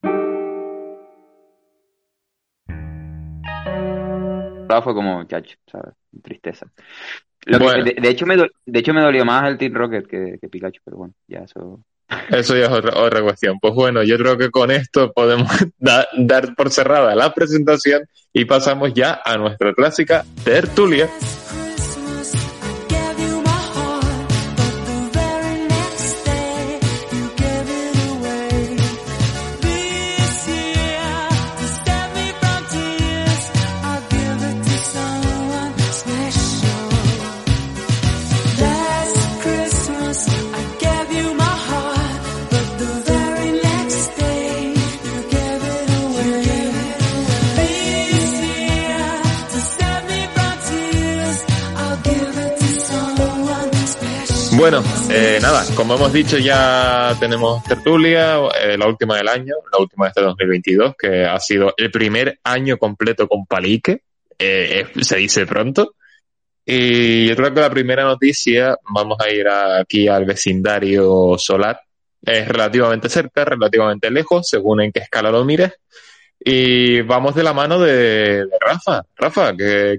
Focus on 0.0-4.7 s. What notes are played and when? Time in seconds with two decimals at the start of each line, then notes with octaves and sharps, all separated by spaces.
0.04 D#4 F#4 G4 A4
2.69 D#2
3.44 D#5 G#5 A#5
3.66 F#3 D5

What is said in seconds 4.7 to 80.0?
lado fue como, chacho, ¿sabes? Tristeza. Lo que- de, de hecho me de hecho me dolió más el Team Rocket que, que Pikachu, pero bueno, ya eso. Eso ya es otra, otra cuestión. Pues bueno, yo creo que con esto podemos da- dar por cerrada la presentación y pasamos ya a nuestra clásica tertulia. Bueno, eh, nada, como hemos dicho, ya tenemos tertulia, eh, la última del año, la última de este 2022, que ha sido el primer año completo con Palique, eh, se dice pronto. Y yo creo que la primera noticia, vamos a ir aquí al vecindario solar, es relativamente cerca, relativamente lejos, según en qué escala lo mires. Y vamos de la mano de, de Rafa. Rafa, ¿qué,